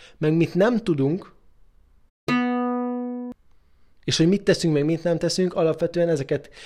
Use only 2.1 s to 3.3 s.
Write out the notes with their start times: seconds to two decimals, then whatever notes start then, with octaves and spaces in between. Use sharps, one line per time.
2.28 B3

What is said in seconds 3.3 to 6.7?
és hogy mit teszünk, meg mit nem teszünk, alapvetően ezeket,